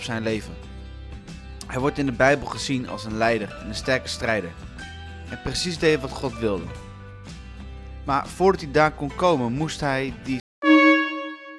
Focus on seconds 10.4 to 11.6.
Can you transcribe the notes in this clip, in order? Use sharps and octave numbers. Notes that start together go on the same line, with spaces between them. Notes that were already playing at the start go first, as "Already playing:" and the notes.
D#4 C#5